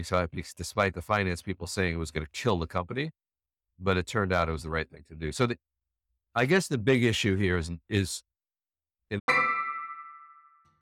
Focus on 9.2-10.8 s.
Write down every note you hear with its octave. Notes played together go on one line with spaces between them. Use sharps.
D6 E6 B6 C7 D7